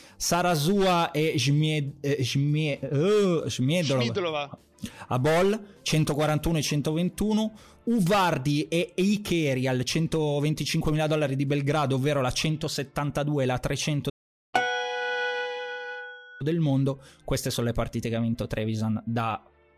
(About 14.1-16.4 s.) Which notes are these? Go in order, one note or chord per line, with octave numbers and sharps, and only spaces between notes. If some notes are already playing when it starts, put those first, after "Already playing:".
B4 F#5 G#5 F#6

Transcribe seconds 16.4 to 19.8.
del mondo. Queste sono le partite che ha vinto Trevisan da